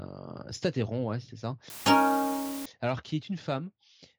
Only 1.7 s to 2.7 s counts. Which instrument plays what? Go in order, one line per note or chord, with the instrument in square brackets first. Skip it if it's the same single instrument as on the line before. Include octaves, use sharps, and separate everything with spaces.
[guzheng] C#4 D#4 A#4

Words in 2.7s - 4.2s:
Alors qui est une femme